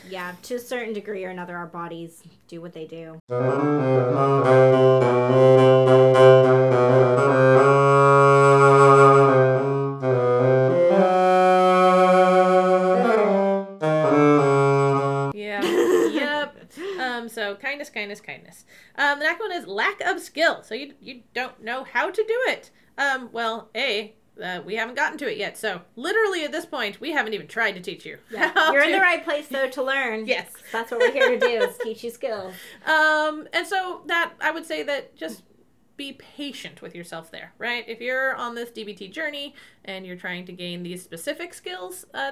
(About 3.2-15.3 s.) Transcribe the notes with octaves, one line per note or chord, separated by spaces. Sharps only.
B2
C3
C#3
D3
C3
B2
D3
C#3
B2
C3
C3
B2
C3
C3
C3
C3
C3
B2
C3
B2
C#3
C3
C#3
C3
C#3
C3
B2
C3
F3
G3
F#3
B3
A#3
A3
G#3
G3
D#3
C#3
D3
C#3
C#3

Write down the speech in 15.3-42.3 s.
Yeah. Yep. Um, so kindness kindness kindness. Um, the next one is lack of skill. So you, you don't know how to do it. Um, well a uh, we haven't gotten to it yet. So literally at this point, we haven't even tried to teach you. Yeah. You're to... in the right place though to learn. yes, that's what we're here to do is teach you skills. Um, and so that I would say that just be patient with yourself there, right? If you're on this DBT journey and you're trying to gain these specific skills, uh,